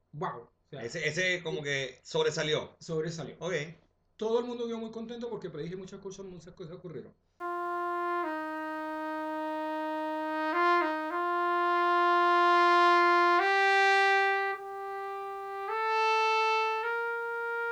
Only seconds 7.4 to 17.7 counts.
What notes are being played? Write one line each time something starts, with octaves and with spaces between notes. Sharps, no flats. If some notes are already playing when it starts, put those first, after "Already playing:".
Already playing: F4
D#4
F4
D#4
F4
G4
G4
A4
A#4